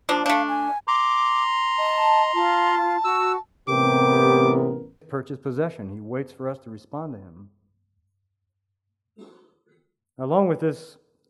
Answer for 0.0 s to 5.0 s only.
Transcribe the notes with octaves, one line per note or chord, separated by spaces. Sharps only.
F3 A#3 D4
A3 D4 F5
G#5
A#5 C6 D6
D#5 A5
F4 A5
F#4 E6
A1 C3 B3 G4 A#4 D6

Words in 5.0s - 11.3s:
purchased possession. He waits for us to respond to him. Along with this